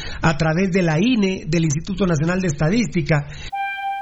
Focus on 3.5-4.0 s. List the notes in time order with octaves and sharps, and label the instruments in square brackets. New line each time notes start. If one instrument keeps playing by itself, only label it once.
[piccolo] G5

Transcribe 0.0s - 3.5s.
a través de la INE, del Instituto Nacional de Estadística,